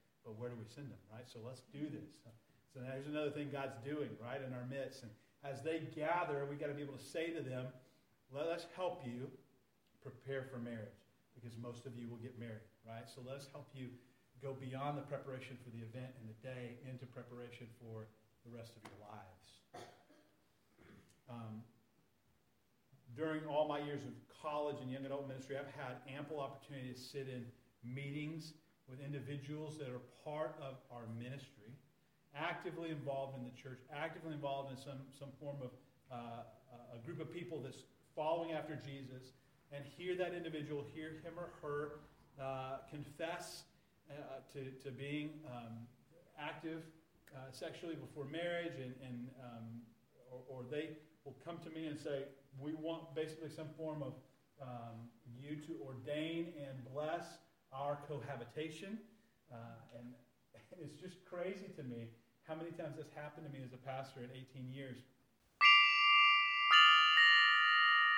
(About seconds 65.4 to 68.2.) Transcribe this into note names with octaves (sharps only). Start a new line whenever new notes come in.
D6 B6 C7 D7 F7
D#6 F6 A6 F7 F#7
A#6